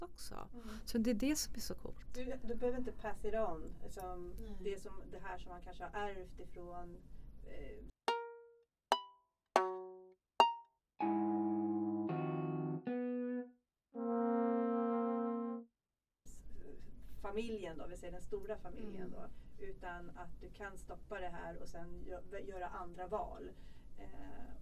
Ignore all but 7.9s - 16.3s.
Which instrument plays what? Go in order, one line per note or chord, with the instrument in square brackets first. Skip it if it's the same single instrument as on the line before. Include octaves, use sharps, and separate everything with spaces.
[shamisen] A#4
B5
F#3
A#5
[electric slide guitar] G#2 B3 E4 F#5 G#5
F2 D#3 F4 F#4
B3
[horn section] A#3 C4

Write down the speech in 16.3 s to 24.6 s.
familjen, då, vi säger den stora familjen. Då, utan att du kan stoppa det här och sen gö- göra andra val. Eh,